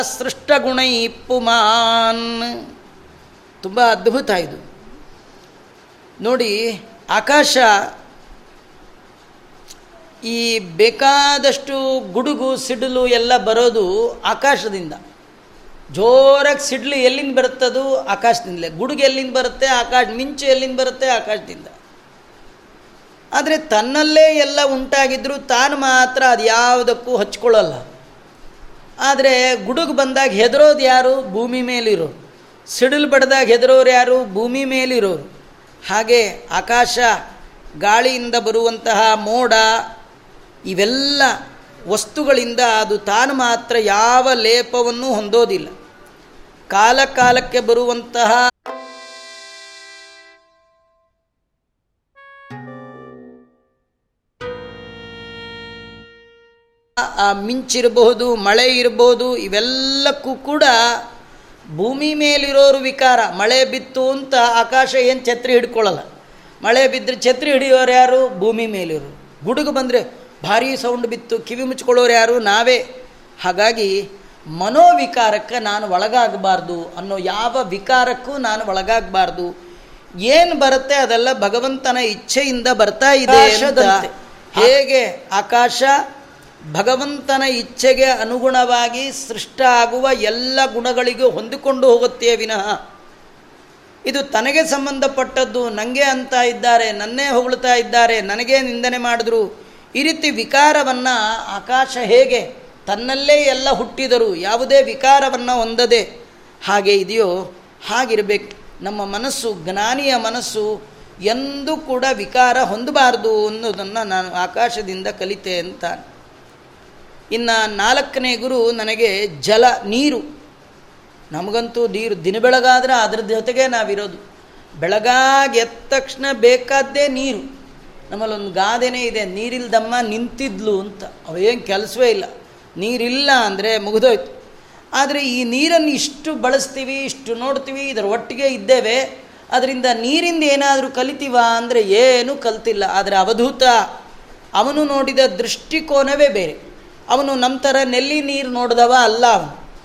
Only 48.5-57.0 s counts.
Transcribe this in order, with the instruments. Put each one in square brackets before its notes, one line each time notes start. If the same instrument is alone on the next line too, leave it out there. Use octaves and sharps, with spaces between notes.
[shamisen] B3 C4 C5 [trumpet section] E4 G4 [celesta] E5 C6
[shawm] C#5
[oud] C3 G#4 [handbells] B3 A#6
[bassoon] C4 [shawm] D5
[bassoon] C2
[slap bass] A1 G2 A#2 [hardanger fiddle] A#4 [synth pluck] B4 D#6 G6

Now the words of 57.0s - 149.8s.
ಆ ಮಿಂಚಿರಬಹುದು, ಮಳೆ ಇರಬಹುದು, ಇವೆಲ್ಲಕ್ಕೂ ಕೂಡ ಭೂಮಿ ಮೇಲಿರೋರು ವಿಕಾರ, ಮಳೆ ಬಿತ್ತು ಅಂತ ಆಕಾಶ ಏನು ಛತ್ರಿ ಹಿಡ್ಕೊಳ್ಳಲ್ಲ. ಮಳೆ ಬಿದ್ದರೆ ಛತ್ರಿ ಹಿಡಿಯೋರು ಯಾರು? ಭೂಮಿ ಮೇಲಿರೋರು. ಗುಡುಗು ಬಂದರೆ ಭಾರೀ ಸೌಂಡ್ ಬಿತ್ತು, ಕಿವಿ ಮುಚ್ಕೊಳ್ಳೋರು ಯಾರು? ನಾವೇ. ಹಾಗಾಗಿ ಮನೋವಿಕಾರಕ್ಕೆ ನಾನು ಒಳಗಾಗಬಾರ್ದು ಅನ್ನೋ ಯಾವ ವಿಕಾರಕ್ಕೂ ನಾನು ಒಳಗಾಗಬಾರ್ದು. ಏನು ಬರುತ್ತೆ ಅದೆಲ್ಲ ಭಗವಂತನ ಇಚ್ಛೆಯಿಂದ ಬರ್ತಾ ಇದೆ ಹೇಗೆ ಆಕಾಶ ಭಗವಂತನ ಇಚ್ಛೆಗೆ ಅನುಗುಣವಾಗಿ ಸೃಷ್ಟ ಆಗುವ ಎಲ್ಲ ಗುಣಗಳಿಗೂ ಹೊಂದಿಕೊಂಡು ಹೋಗುತ್ತೆ ವಿನಃ. ಇದು ತನಗೆ ಸಂಬಂಧಪಟ್ಟದ್ದು ನನಗೆ ಅಂತ ಇದ್ದಾರೆ ನನ್ನೇ ಹೊಗಳ್ತಾ ಇದ್ದಾರೆ ನನಗೆ ನಿಂದನೆ ಮಾಡಿದ್ರು. ಈ ರೀತಿ ವಿಕಾರವನ್ನು ಆಕಾಶ ಹೇಗೆ ತನ್ನಲ್ಲೇ ಎಲ್ಲ ಹುಟ್ಟಿದರು ಯಾವುದೇ ವಿಕಾರವನ್ನು ಹೊಂದದೆ ಹಾಗೆ ಇದೆಯೋ ಹಾಗಿರಬೇಕು. ನಮ್ಮ ಮನಸ್ಸು, ಜ್ಞಾನಿಯ ಮನಸ್ಸು ಎಂದೂ ಕೂಡ ವಿಕಾರ ಹೊಂದಬಾರ್ದು ಅನ್ನೋದನ್ನು ನಾನು ಆಕಾಶದಿಂದ ಕಲಿತೆ ಅಂತ ಇನ್ನು ನಾಲ್ಕನೇ ಗುರು ನನಗೆ ಜಲ, ನೀರು. ನಮಗಂತೂ ನೀರು ದಿನ ಬೆಳಗಾದ್ರೆ ಅದ್ರ ಜೊತೆಗೆ ನಾವಿರೋದು. ಬೆಳಗಾಗಿ ಎದ್ದ ತಕ್ಷಣ ಬೇಕಾದ್ದೇ ನೀರು. ನಮ್ಮಲ್ಲೊಂದು ಗಾದೆನೇ ಇದೆ, ನೀರಿಲ್ದಮ್ಮ ನಿಂತಿದ್ಲು ಅಂತ. ಅವೇನು ಕೆಲಸವೇ ಇಲ್ಲ. ನೀರಿಲ್ಲ ಅಂದರೆ ಮುಗಿದೋಯ್ತು. ಆದರೆ ಈ ನೀರನ್ನು ಇಷ್ಟು ಬಳಸ್ತೀವಿ, ಇಷ್ಟು ನೋಡ್ತೀವಿ, ಇದರ ಒಟ್ಟಿಗೆ ಇದ್ದೇವೆ. ಅದರಿಂದ ನೀರಿಂದ ಏನಾದರೂ ಕಲಿತೀವ ಅಂದರೆ ಏನೂ ಕಲ್ತಿಲ್ಲ. ಆದರೆ ಅವಧೂತ, ಅವನು ನೋಡಿದ ದೃಷ್ಟಿಕೋನವೇ ಬೇರೆ. ಅವನು ನಮ್ಮ ಥರ ನೆಲ್ಲಿ ನೀರು ನೋಡಿದವ ಅಲ್ಲ ಅವನು.